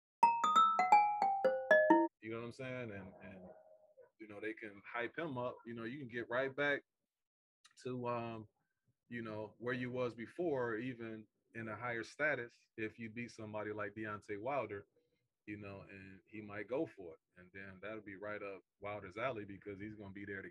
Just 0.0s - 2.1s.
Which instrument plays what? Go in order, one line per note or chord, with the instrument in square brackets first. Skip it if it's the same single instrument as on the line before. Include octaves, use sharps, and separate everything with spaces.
[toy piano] A#5
D#6
E6
F#5
G#5
G5
C5
D#5
E4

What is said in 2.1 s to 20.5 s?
You know what I'm saying? And and you know they can hype him up. You know you can get right back to um, you know where you was before, even in a higher status if you beat somebody like Deontay Wilder you know, and he might go for it. And then that'll be right up Wilder's alley because he's going to be there to